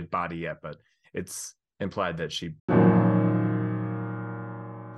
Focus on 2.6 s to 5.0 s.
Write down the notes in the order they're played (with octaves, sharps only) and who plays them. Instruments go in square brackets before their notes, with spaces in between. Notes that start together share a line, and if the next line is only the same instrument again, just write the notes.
[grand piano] F#2 A#2 D#3 F3 F#3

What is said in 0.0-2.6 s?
body yet, but it's implied that she